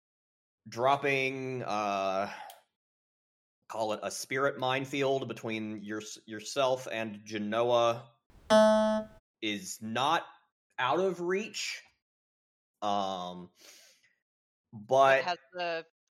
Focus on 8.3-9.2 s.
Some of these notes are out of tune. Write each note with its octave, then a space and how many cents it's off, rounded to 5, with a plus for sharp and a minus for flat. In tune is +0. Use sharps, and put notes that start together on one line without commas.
A3 -30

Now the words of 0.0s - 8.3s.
Dropping uh call it a spirit minefield between your, yourself and Genoa